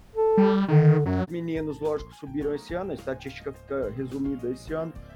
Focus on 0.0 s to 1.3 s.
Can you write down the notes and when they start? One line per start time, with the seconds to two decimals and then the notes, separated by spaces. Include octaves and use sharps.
0.15 A4
0.37 G3
0.68 D3 D#3
1.06 F#2 F#3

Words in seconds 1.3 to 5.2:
meninos, lógico, subiram esse ano, a estatística fica resumida esse ano,